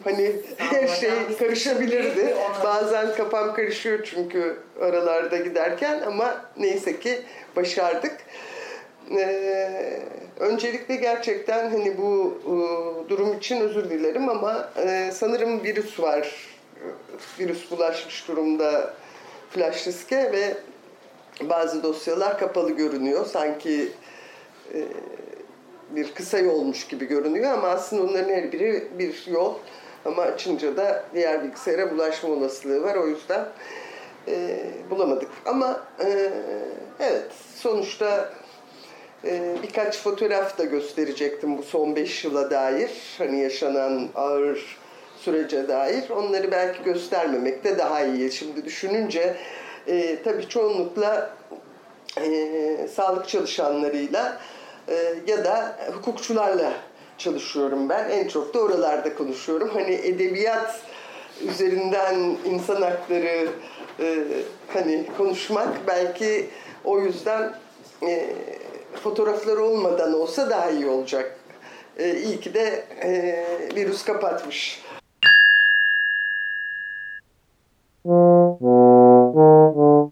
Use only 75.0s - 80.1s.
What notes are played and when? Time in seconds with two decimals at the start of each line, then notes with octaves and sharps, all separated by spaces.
75.23 G#6 A6 F7
78.08 F3
78.63 B2
79.36 D#3
79.75 D3